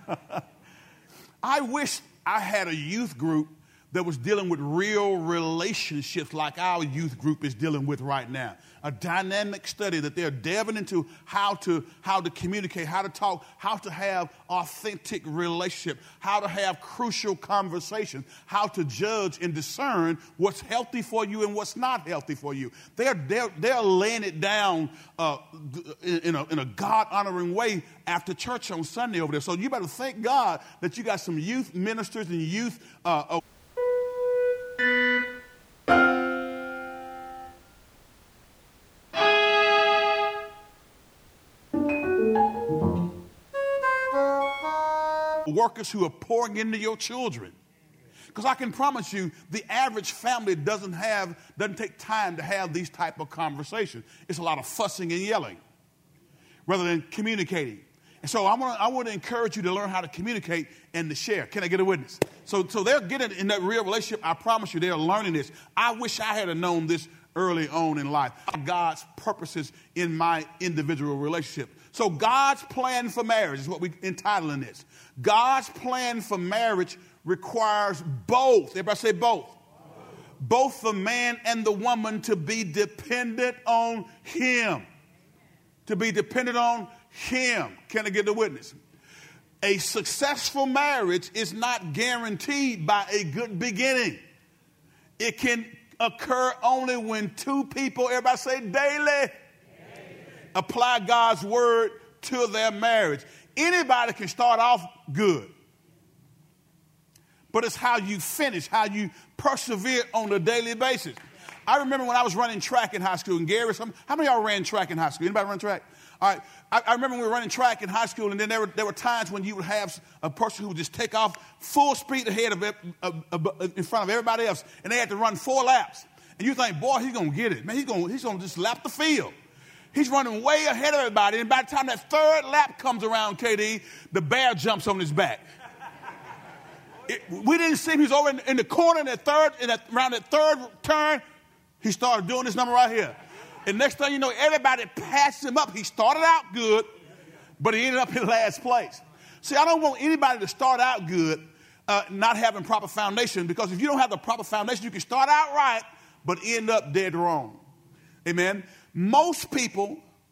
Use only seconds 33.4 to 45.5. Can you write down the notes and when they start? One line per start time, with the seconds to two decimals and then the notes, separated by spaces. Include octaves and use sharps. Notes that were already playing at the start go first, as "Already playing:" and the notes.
33.77 B4
34.79 B3 B4 A6
35.88 C4 F4 F5 F#5 F6
39.14 G#4 E5
41.73 D4
41.89 D#7
42.03 F#4
42.18 A3
42.35 G#5
42.54 A#4
42.69 D#3
42.81 F2
43.54 C#5
43.82 C5
44.13 C#4
44.40 C#6
44.62 D#4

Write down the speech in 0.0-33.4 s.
I wish I had a youth group that was dealing with real relationships like our youth group is dealing with right now. A dynamic study that they're delving into how to, how to communicate, how to talk, how to have authentic relationship, how to have crucial conversations, how to judge and discern what's healthy for you and what's not healthy for you. They're, they're, they're laying it down uh, in a, in a God honoring way after church on Sunday over there. So you better thank God that you got some youth ministers and youth uh, uh,